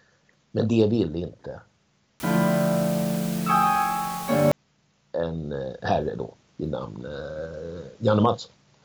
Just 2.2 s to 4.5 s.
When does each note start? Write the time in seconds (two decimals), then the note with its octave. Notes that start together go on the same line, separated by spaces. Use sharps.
2.23 A2 D3 F3 E4 F4
3.46 G5 G#5 C#6 D#6 E6
4.28 G2 D3 A#3 C#5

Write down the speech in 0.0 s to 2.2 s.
Men det ville inte